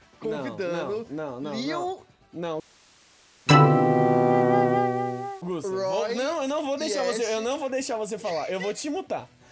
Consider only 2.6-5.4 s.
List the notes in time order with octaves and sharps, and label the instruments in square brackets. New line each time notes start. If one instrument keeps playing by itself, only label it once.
[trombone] B2 [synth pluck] D3 B5 E6 [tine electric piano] D#3 C4 F4 [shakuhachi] G4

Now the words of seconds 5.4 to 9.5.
Roy vou- não, eu não vou deixar você. Eu não vou deixar você falar. Eu vou te mutar.